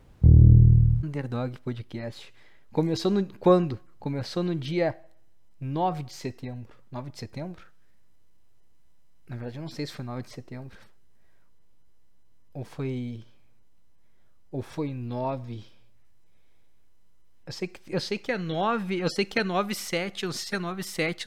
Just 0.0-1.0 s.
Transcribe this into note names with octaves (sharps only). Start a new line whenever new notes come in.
D#1